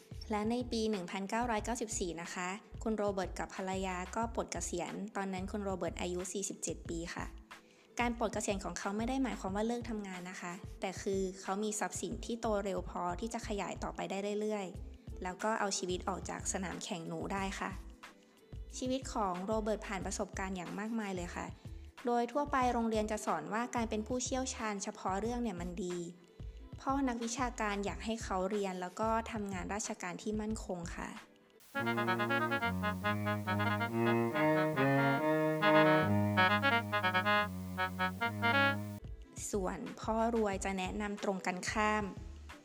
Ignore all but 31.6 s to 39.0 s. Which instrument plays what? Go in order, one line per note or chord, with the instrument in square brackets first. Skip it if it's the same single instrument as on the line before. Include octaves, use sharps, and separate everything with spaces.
[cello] A#2 [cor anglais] C#4
[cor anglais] A#3
G#3
F#3
G#3
C#4
D#4
C#4
[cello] F#2 [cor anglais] A#3
[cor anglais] G#3
[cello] G#2 [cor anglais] G#3
[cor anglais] G#3
[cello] G#2 [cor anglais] F#3
[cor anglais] G#3
A#3
G#3
A#3
[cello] A#2
[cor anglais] G#3
[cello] D#3 [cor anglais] G#3
[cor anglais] F#3
[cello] C#3 [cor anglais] G#3
[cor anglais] A#3
[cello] D#3
[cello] D#3 [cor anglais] G#3
[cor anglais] G#3
F#3
[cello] G#2
[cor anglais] F#3
[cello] G#2 [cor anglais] G#3
[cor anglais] C#4
A#3
G#3
F#3
F#3
G#3
[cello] F#2
[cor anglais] F#3
F#3
[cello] G#2 [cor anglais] A#3
[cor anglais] A#3
C#4